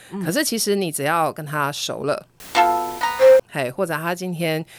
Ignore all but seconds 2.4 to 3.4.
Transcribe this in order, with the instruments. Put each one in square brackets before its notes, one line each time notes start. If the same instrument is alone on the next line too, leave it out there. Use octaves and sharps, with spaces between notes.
[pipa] B2 F4 A4
B3 A#5
[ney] C5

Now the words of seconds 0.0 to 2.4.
嗯、可是其实你只要跟他熟了。